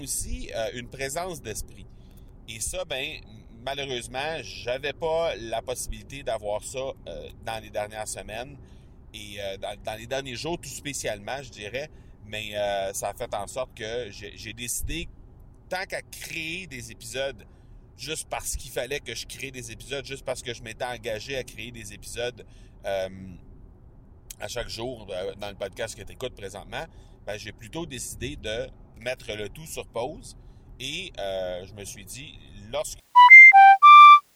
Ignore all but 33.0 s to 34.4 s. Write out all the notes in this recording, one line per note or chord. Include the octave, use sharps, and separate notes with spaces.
B5
C7
G5
D6